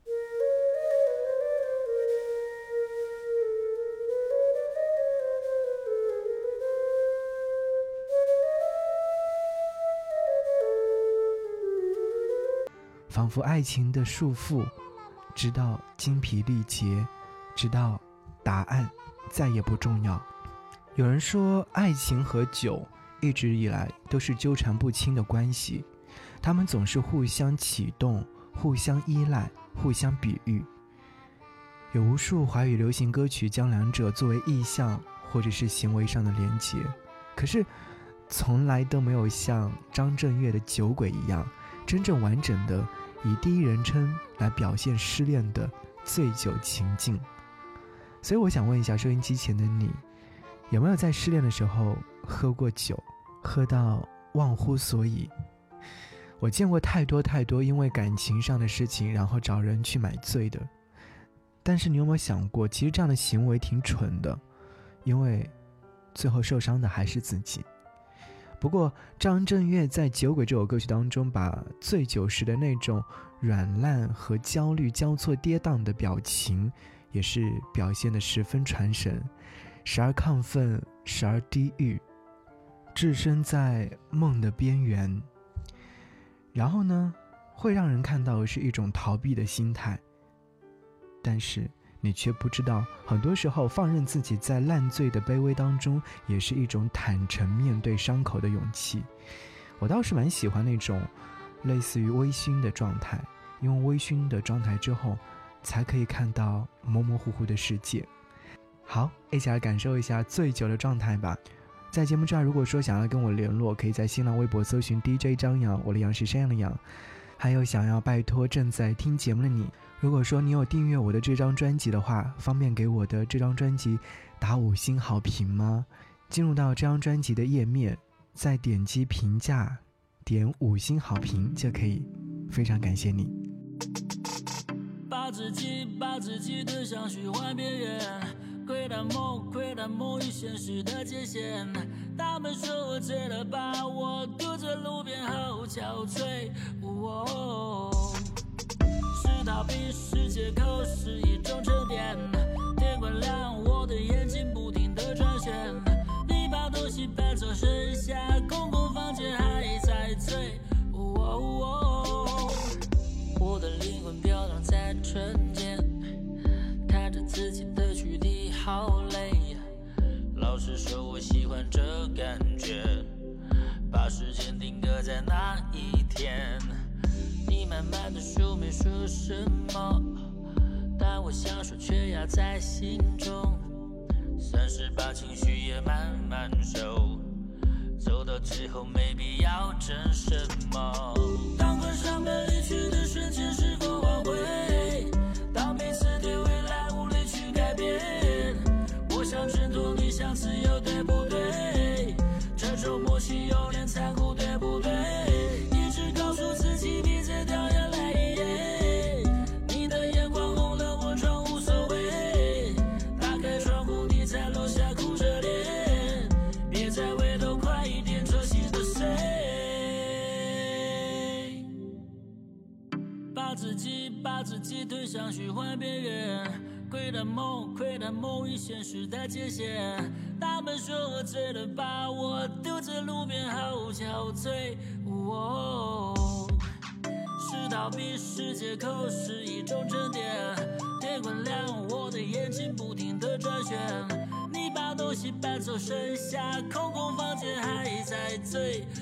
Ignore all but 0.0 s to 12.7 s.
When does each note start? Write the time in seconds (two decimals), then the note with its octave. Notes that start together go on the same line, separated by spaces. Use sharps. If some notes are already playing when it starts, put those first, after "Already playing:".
0.07 A#4
0.40 C#5
0.74 D#5
0.91 C#5
1.07 B4
1.24 C5
1.41 D5
1.58 C#5
1.63 C5
1.86 A#4
2.08 A#4
3.41 A4
3.76 A#4
4.08 B4
4.31 C#5
4.54 D5
4.70 D5
4.76 D#5
4.97 C#5
5.20 C5
5.42 C5
5.64 B4
5.87 A4
6.10 G#4
6.26 A#4
6.43 B4
6.60 C5
8.09 C#5
8.27 C#5
8.43 D#5
8.59 E5
10.11 D#5
10.27 C#5
10.44 C#5
10.61 A4
11.45 G#4
11.62 G4
11.78 F#4
11.94 A4
12.11 A#4
12.28 B4
12.44 C5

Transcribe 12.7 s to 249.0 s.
仿佛爱情的束缚。直到精疲力竭，直到答案再也不重要。有人说，爱情和酒一直以来都是纠缠不清的关系，他们总是互相启动、互相依赖、互相比喻。有无数华语流行歌曲将两者作为意象或者是行为上的连结，可是从来都没有像张震岳的《酒鬼》一样，真正完整的。以第一人称来表现失恋的醉酒情境，所以我想问一下收音机前的你，有没有在失恋的时候喝过酒，喝到忘乎所以？我见过太多太多因为感情上的事情，然后找人去买醉的。但是你有没有想过，其实这样的行为挺蠢的，因为最后受伤的还是自己。不过，张震岳在《酒鬼》这首歌曲当中，把醉酒时的那种软烂和焦虑交错跌宕的表情，也是表现得十分传神，时而亢奋，时而低郁，置身在梦的边缘。然后呢，会让人看到是一种逃避的心态，但是。你却不知道，很多时候放任自己在烂醉的卑微当中，也是一种坦诚面对伤口的勇气。我倒是蛮喜欢那种类似于微醺的状态，因为微醺的状态之后，才可以看到模模糊糊的世界。好，一起来感受一下醉酒的状态吧。在节目之外，如果说想要跟我联络，可以在新浪微博搜寻 DJ 张扬，我的杨是山羊的羊。还有想要拜托正在听节目的你。如果说你有订阅我的这张专辑的话，方便给我的这张专辑打五星好评吗？进入到这张专辑的页面，再点击评价，点五星好评就可以。非常感谢你。把自己把自己推向虚幻边缘，窥探梦窥探梦与现实的界限。他们说我醉了，把我独在路边好憔悴。是逃避是借口，是把时间定格在那一天。你慢慢的说没说什么，但我想说却压在心中。算是把情绪也慢慢收，走到最后没必要争什么。当关上门离去的瞬间，是否挽回？自己把自己推向虚幻边缘，窥探梦，窥探梦与现实的界限。他们说我醉了，把我丢在路边，好憔悴。是逃避，是借口，是一种沉淀。天快亮，我的眼睛不停地转圈。你把东西搬走，剩下空空房间还在醉。